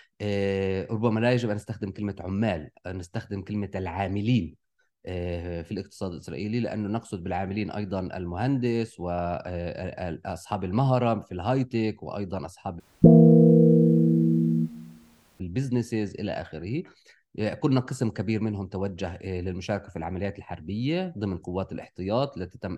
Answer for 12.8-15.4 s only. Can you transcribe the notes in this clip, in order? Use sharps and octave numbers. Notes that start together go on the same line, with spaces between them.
E3 A#3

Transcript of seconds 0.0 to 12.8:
آه، ربما لا يجب أن نستخدم كلمة عمال نستخدم كلمة العاملين. آه، في الاقتصاد الإسرائيلي لأنه نقصد بالعاملين أيضا المهندس وأصحاب آه، المهرة في الهايتك وأيضا أصحاب